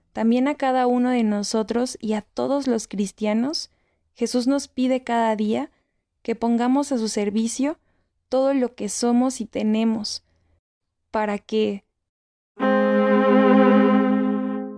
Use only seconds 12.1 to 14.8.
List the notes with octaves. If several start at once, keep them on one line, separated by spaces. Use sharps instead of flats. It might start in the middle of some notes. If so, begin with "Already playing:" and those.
G#3 C4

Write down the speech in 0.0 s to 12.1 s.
también a cada uno de nosotros y a todos los cristianos, Jesús nos pide cada día que pongamos a su servicio todo lo que somos y tenemos, para que,